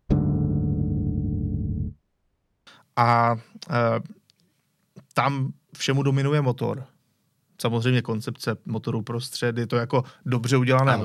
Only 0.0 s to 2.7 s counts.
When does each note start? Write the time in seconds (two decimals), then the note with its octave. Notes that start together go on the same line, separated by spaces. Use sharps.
0.10 F#1 D2 G#2 D3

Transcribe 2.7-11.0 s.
a e, tam všemu dominuje motor. Samozřejmě koncepce motoru prostřed, je to jako dobře udělané Ano.